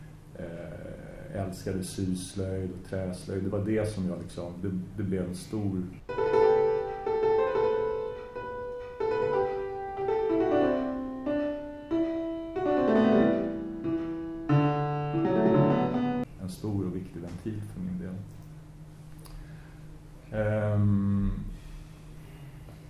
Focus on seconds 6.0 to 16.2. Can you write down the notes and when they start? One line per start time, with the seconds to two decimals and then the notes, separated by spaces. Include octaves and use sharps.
6.09 B4
6.18 A4
6.26 B4
6.33 A4
6.42 G4
7.06 A4
7.23 A4
7.38 C5
7.47 B4
7.55 A4
7.64 B4
8.36 B4
9.00 A4
9.11 B4
9.22 B4
9.33 G4
9.97 G4
10.08 A4
10.29 E4
10.40 F#4
10.51 D4
10.61 C4
11.26 D4
11.91 E4
12.56 F#4
12.66 D4
12.77 C4
12.88 A3
12.95 B3
13.04 A3
13.12 G3
13.20 E3
13.84 E3
14.49 D3
15.13 E3
15.25 F#3
15.35 A3
15.46 F#3
15.54 D3
15.70 B3
15.94 B3